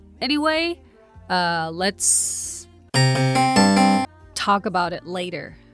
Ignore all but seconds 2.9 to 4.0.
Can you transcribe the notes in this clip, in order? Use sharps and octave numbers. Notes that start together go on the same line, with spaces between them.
C3 A#5
C3
C4
G2 A5
C4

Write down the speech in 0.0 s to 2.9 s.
anyway、uh, let's